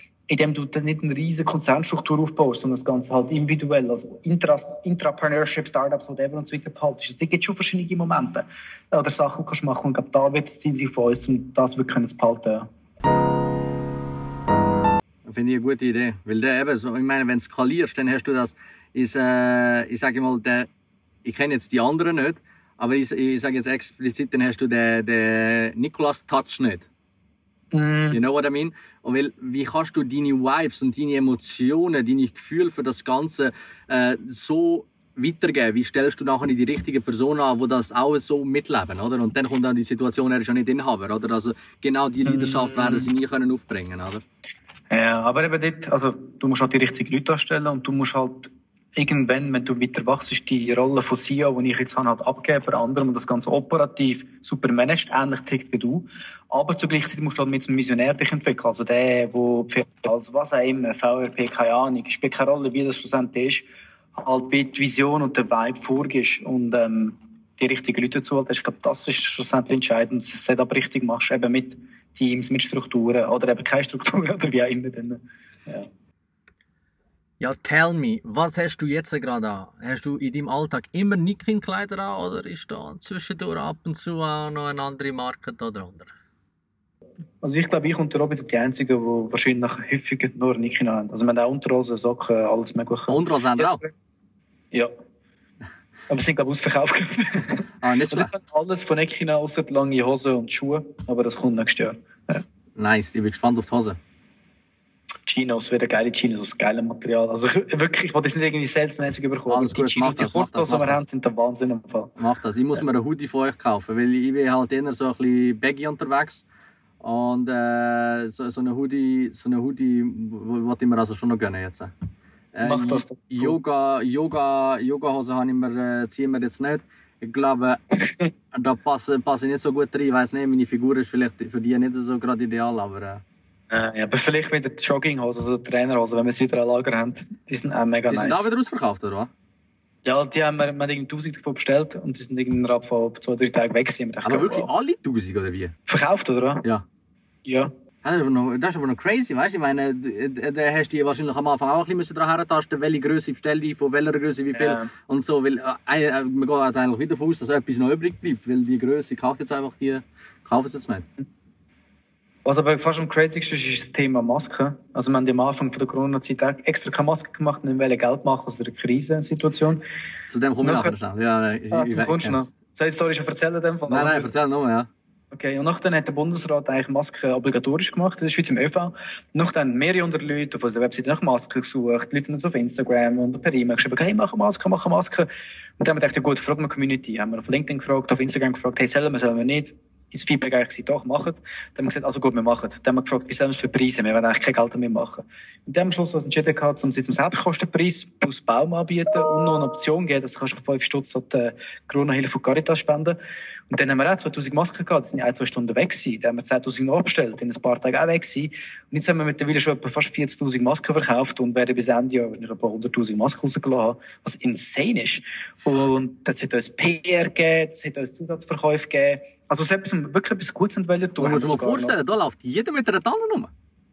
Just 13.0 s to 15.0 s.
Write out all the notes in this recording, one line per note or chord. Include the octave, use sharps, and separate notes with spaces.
C#3 F3 G#3 B3 A#5
G2 E3 G#3 B3 A#5
A5